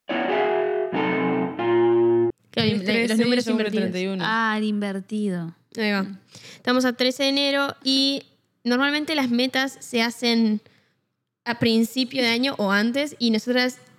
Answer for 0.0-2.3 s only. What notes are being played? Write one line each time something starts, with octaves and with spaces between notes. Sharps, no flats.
B3 E4 C#5 D5
F#4 G#4 C#5 E5 F5
F#2 C3 D#4 F4 A4
A#2 F4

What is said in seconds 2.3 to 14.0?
Es los 13 y números invertidos. 31. Ah, el invertido. Ahí va. Estamos a 13 de enero y normalmente las metas se hacen a principio de año o antes y nosotras